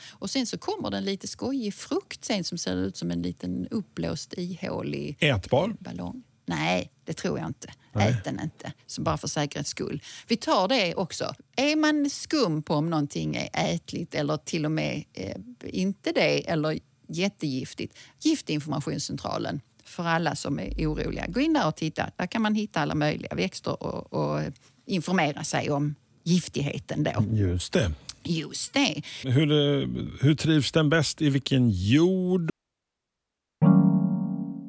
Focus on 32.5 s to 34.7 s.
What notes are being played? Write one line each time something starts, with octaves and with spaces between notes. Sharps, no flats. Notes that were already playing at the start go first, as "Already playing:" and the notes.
D#3 F#3 G3 A3 A#3 C#4